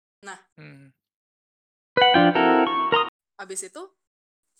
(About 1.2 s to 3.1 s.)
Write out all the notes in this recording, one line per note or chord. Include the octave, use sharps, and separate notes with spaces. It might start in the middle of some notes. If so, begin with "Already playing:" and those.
B4 F#5
F3 D4 F4 G5
C4 E4 F#4 A4 A#4
C#6
A#4 A#5 C6 D#6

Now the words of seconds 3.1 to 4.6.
abis itu